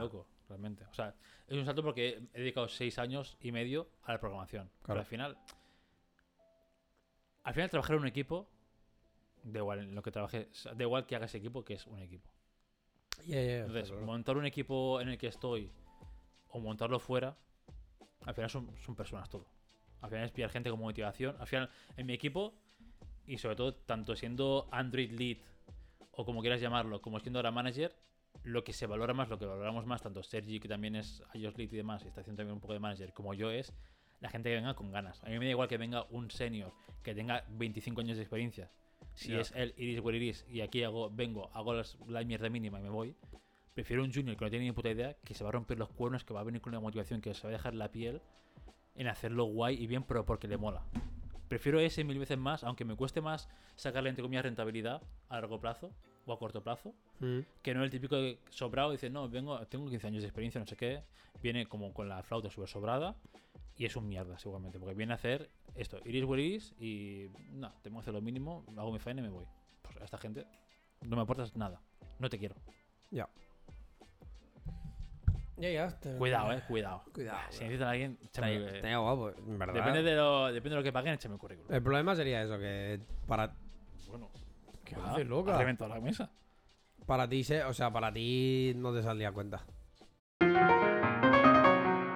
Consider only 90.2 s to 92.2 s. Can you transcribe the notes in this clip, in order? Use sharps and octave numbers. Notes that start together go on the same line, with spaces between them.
F3 F4
F#4
F3
A#4
G#3
A#2
C3 C5
C#5
C3 D#5
D#5
F#3 C#5
F#3